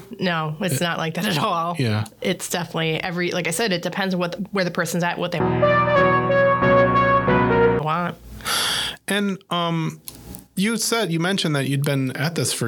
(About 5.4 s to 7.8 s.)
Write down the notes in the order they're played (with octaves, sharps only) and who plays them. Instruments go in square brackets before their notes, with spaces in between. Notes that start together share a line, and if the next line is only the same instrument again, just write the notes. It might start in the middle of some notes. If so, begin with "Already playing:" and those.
Already playing: [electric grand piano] E2 B2 F#3
[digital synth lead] D5
D5
[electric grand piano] E2 B2 F#3 [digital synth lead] C#5
[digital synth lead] C#5
[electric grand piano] C#2 B2 F#3 [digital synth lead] C#5
[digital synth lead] C#5
[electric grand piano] C#2 B2 F#3 [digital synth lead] B4
[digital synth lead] A#4